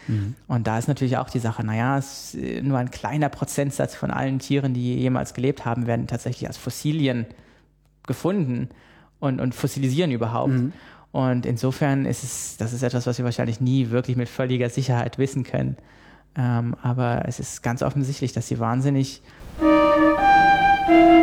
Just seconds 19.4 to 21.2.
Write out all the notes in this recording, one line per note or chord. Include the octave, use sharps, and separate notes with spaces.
D#4 D5
G5
E4 F5